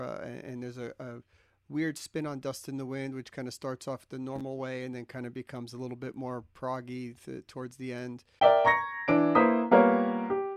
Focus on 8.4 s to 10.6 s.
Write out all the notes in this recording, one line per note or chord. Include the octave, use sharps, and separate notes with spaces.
A#4 D5 E5 G5
A#5 C#6 G#6 A#6 C#7
E3 D4 D7
A#3 E4 B4 C5 D#6 B6
G3 A#3 B3 F4 A#4 C#5
G4